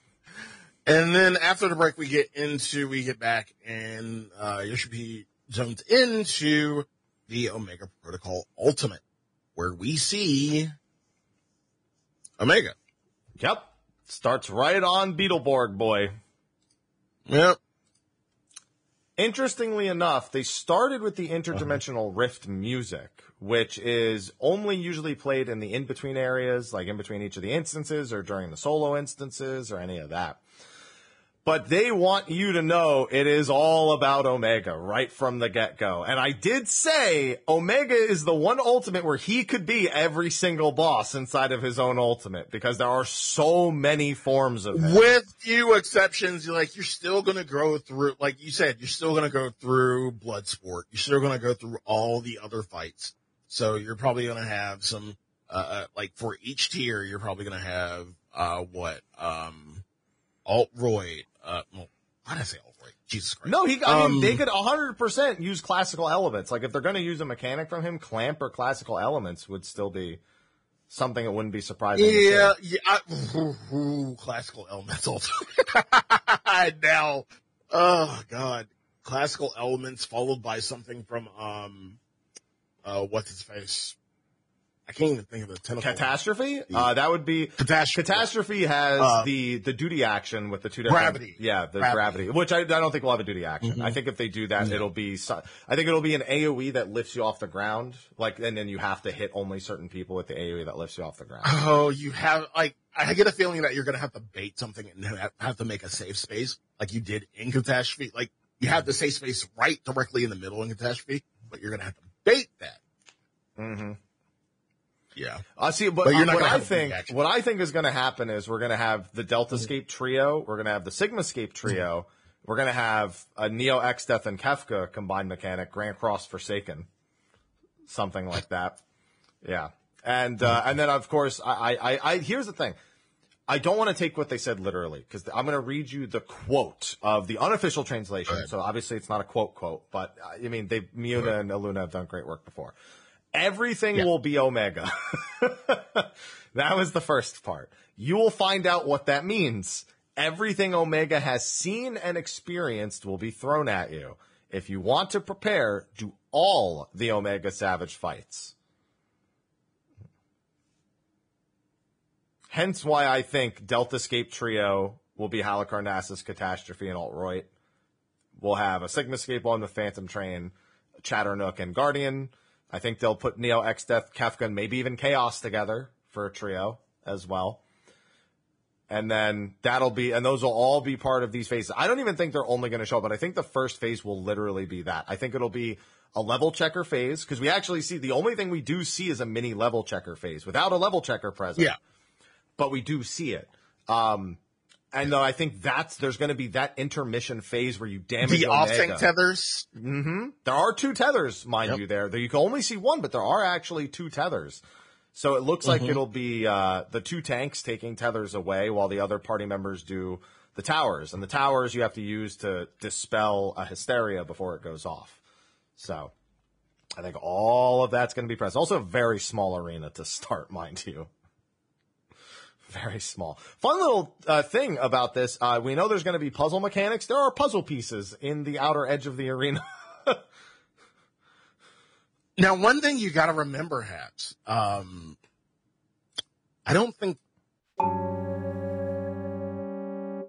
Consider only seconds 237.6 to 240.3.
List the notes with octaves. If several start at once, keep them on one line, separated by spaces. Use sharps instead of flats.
G2 F#3 G3 C#4 C#5 A5